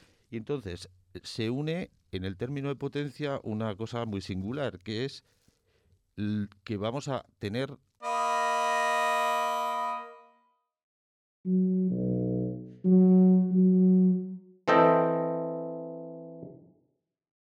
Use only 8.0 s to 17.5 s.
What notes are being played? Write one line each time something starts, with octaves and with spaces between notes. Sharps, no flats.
A#3 D#5 B5
F#3
B1
F#3
F#3
E3 C4 A4 D#5 G5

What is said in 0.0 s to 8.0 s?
Y entonces se une en el término de potencia una cosa muy singular, que es que vamos a tener